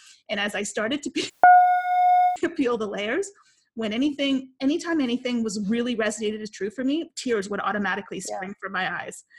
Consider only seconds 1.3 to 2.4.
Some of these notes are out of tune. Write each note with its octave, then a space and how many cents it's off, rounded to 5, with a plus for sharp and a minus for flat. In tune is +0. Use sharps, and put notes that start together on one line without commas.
F#5 -40